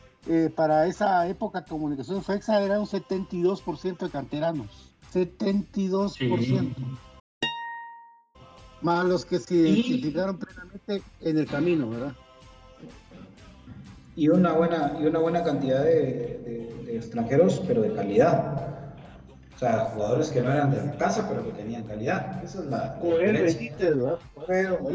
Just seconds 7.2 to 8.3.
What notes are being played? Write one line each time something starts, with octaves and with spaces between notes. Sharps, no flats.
A#5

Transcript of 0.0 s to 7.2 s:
Eh, para esa época, Comunicaciones FEXA era un 72% de canteranos. 72%.